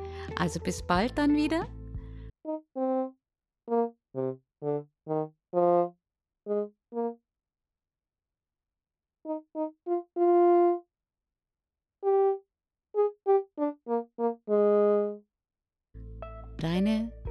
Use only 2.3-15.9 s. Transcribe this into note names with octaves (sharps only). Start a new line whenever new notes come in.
D#4
C4
A#3
C3
D3
D#3
F3
G#3
A#3
D#4
D#4
F4
F4
G4
G#4
G4
D4
A#3
A#3
G#3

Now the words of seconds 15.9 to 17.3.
Deine